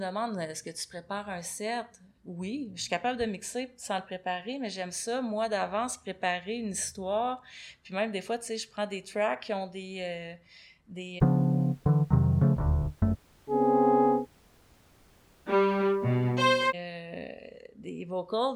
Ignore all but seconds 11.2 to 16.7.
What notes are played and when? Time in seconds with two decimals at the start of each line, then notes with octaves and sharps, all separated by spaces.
11.21 C#3 F3 B3 D4
11.86 D3 E3
12.10 F2 C3 D#3 F#3
12.41 C#3 F3 A3
12.56 D#1 D2 D3
13.02 G1 F#2 A3
13.50 C#3 B3 C4 G#4
15.49 G3
16.01 B2
16.38 C5